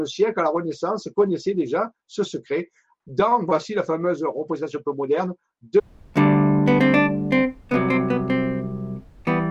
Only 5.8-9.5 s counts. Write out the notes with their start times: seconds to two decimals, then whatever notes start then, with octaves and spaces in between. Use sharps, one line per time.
6.16 D2 D3 G3
6.67 B3
6.81 C4
6.94 D4
7.32 C4
7.71 C2 C3 F#3 B3
7.90 C4
8.10 B3
8.30 C4
9.27 E3 G3 B3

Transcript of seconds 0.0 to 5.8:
siècle à la Renaissance connaissaient déjà ce secret. Dans voici la fameuse représentation peu moderne de